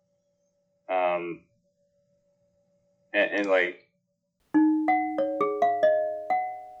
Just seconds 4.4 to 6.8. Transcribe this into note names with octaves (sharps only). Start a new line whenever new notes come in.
D#4
F#5
C#5
G#4
F5
D#5
F#5